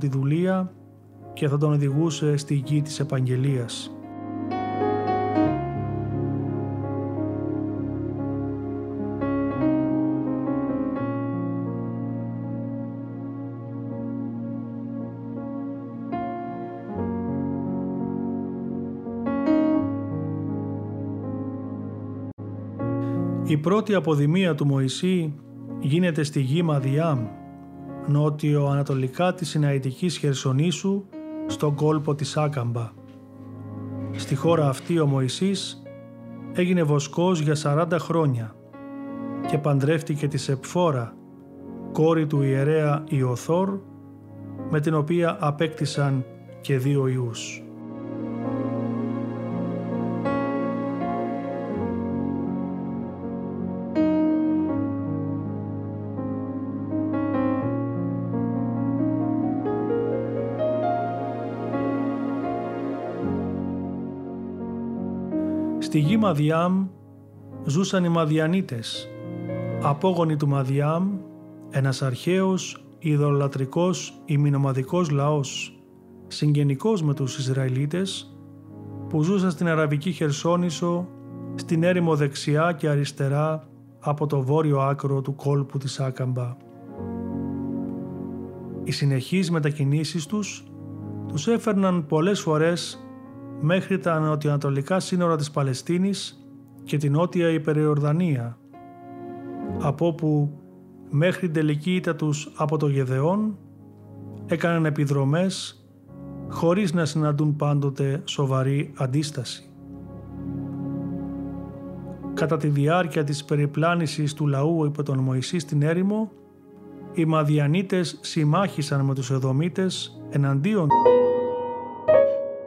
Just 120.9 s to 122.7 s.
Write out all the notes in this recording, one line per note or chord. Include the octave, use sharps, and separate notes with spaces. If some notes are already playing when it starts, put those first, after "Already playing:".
Already playing: A#5
B4
D#5
C#5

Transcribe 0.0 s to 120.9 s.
τη δουλεία και θα τον οδηγούσε στη γη της επαγγελίας. Η πρώτη αποδημία του Μωυσή γίνεται στη γη Μαδιάμ νότιο-ανατολικά της Συναϊτικής Χερσονήσου στον κόλπο της Άκαμπα. Στη χώρα αυτή ο Μωυσής έγινε βοσκός για 40 χρόνια και παντρεύτηκε τη Σεπφόρα, κόρη του ιερέα Ιωθόρ, με την οποία απέκτησαν και δύο ιούς. Στη γη Μαδιάμ ζούσαν οι Μαδιανίτες, απόγονοι του Μαδιάμ, ένας αρχαίος, ειδωλατρικός, ημινομαδικός λαός, συγγενικός με τους Ισραηλίτες, που ζούσαν στην Αραβική Χερσόνησο, στην έρημο δεξιά και αριστερά από το βόρειο άκρο του κόλπου της Άκαμπα. Οι συνεχείς μετακινήσεις τους τους έφερναν πολλές φορές μέχρι τα νοτιοανατολικά σύνορα της Παλαιστίνης και την νότια Υπεριορδανία, από όπου μέχρι την τελική ήττα τους από το Γεδεόν έκαναν επιδρομές χωρίς να συναντούν πάντοτε σοβαρή αντίσταση. Κατά τη διάρκεια της περιπλάνησης του λαού υπό τον Μωυσή στην έρημο, οι Μαδιανίτες συμμάχησαν με τους Εδωμίτες εναντίον